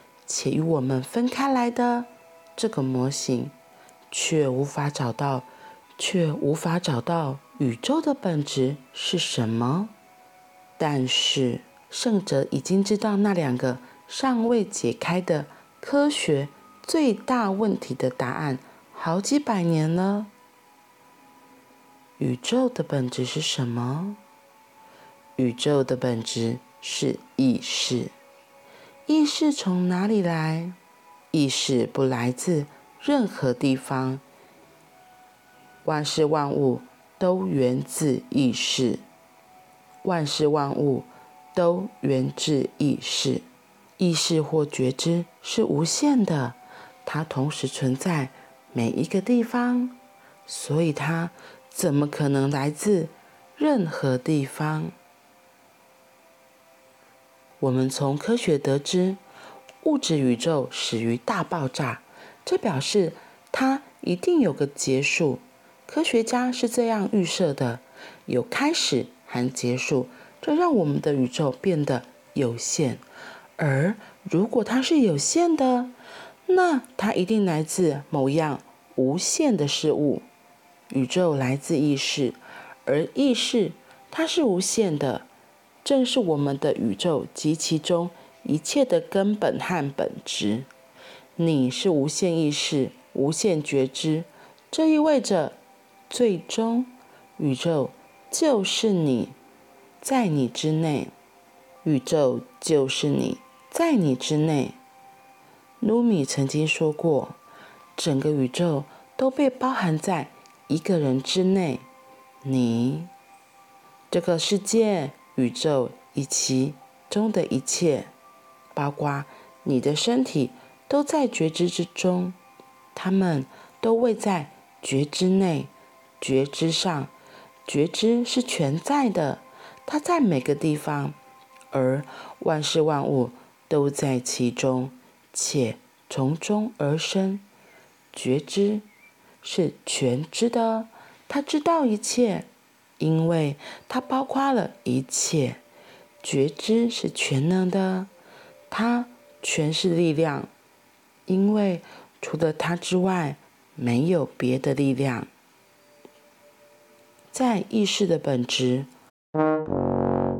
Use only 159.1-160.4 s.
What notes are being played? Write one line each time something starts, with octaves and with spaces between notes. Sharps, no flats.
D#3
F#1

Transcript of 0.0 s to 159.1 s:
且与我们分开来的这个模型，却无法找到，却无法找到宇宙的本质是什么。但是圣者已经知道那两个尚未解开的科学最大问题的答案好几百年了。宇宙的本质是什么？宇宙的本质是意识。意识从哪里来？意识不来自任何地方。万事万物都源自意识。万事万物都源自意识。意识或觉知是无限的，它同时存在每一个地方，所以它怎么可能来自任何地方？我们从科学得知，物质宇宙始于大爆炸，这表示它一定有个结束。科学家是这样预设的：有开始和结束，这让我们的宇宙变得有限。而如果它是有限的，那它一定来自某样无限的事物。宇宙来自意识，而意识它是无限的。正是我们的宇宙及其中一切的根本和本质。你是无限意识、无限觉知，这意味着，最终宇宙就是你，在你之内。宇宙就是你，在你之内。卢米曾经说过，整个宇宙都被包含在一个人之内。你，这个世界。宇宙以其中的一切，包括你的身体，都在觉知之中。它们都位在觉知内、觉知上。觉知是全在的，它在每个地方，而万事万物都在其中，且从中而生。觉知是全知的，它知道一切。因为它包括了一切，觉知是全能的，它全是力量，因为除了它之外，没有别的力量。在意识的本质，